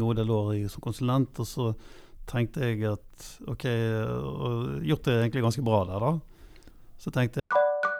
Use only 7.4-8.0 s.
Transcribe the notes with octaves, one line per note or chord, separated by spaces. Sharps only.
D5 F#5 B5 D6 F#6
D6 F#6